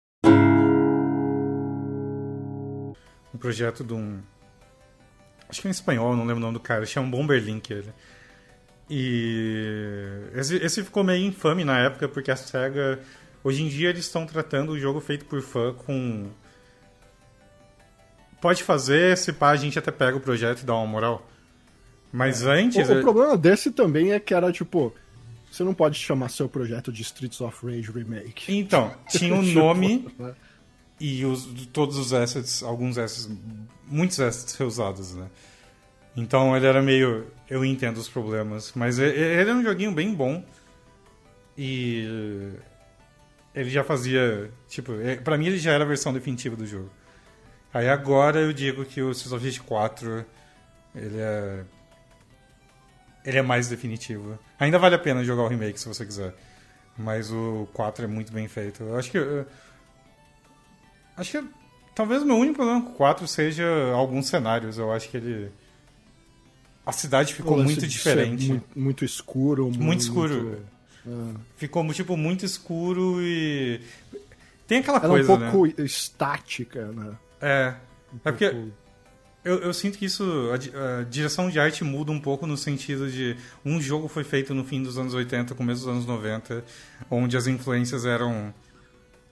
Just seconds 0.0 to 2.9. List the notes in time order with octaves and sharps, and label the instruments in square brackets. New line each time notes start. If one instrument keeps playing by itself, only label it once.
[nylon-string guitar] G#2 C#3 E4